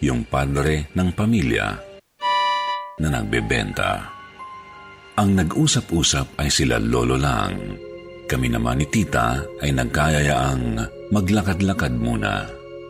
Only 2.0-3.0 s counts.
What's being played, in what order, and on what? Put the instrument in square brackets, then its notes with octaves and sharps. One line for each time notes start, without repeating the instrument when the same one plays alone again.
[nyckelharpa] D5 B5